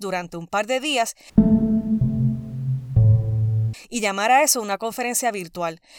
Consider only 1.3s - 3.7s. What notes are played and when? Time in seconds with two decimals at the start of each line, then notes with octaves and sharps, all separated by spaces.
1.38 A3
2.01 C3
2.96 A2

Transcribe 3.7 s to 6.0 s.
y llamar a eso una conferencia virtual.